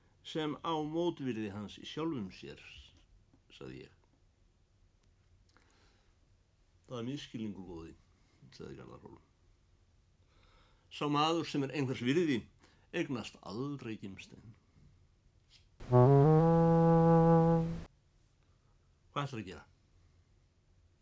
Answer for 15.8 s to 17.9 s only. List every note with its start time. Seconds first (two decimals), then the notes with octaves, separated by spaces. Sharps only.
15.91 B2
16.07 C#3
16.24 D#3
16.41 E3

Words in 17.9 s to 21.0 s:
Hvað ætlar að gera?